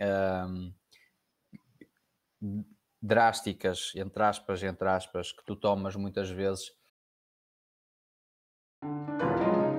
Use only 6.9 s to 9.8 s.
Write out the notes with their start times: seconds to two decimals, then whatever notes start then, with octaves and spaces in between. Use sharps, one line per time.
8.82 D3
9.08 D4
9.19 E1 A1 E3 F4 B4 F#6
9.40 F3 F#3 G#3 F4 D#5
9.58 C#3 D#4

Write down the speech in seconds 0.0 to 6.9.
um, drásticas, entre aspas, entre aspas, que tu tomas muitas vezes.